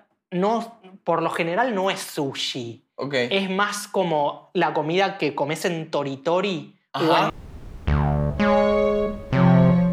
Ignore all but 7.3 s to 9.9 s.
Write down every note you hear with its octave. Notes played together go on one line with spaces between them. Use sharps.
D2
G#3 C#5
C3 F3 C#5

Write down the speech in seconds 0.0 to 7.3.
no, por lo general no es sushi. Es más como la comida que comes en Toritori o Ajá.